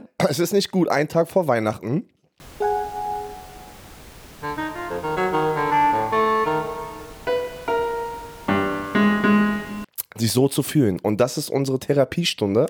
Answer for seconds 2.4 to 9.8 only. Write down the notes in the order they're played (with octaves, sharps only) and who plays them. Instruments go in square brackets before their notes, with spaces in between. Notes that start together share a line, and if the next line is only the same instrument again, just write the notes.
[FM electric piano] G#4 F#5 G#5
[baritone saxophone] D3
D#4
F4
F2
D#3
F#3
D#3
D3
D4
A2
A3
D#3
[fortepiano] B4
A#4
G2
G#3
G#3